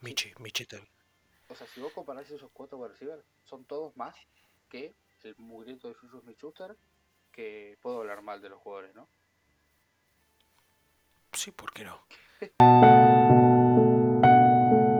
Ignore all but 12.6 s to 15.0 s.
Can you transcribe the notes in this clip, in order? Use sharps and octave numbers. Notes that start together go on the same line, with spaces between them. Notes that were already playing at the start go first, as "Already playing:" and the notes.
Already playing: B2 F#5 A5
A3 F#5
B2
A3
B2 F#5
A3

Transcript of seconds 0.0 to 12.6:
Michi, Michitel. O sea, si vos comparás esos cuatro receivers, son todos más que el mugriento de Juju Smith-Schuster, que puedo hablar mal de los jugadores, ¿no? Sí, ¿por qué no?